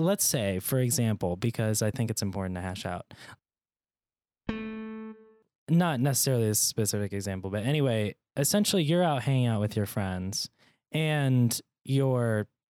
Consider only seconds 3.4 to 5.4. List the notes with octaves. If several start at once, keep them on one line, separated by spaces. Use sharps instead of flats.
A3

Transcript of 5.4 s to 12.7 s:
not necessarily a specific example, but anyway, essentially, you're out hanging out with your friends, and your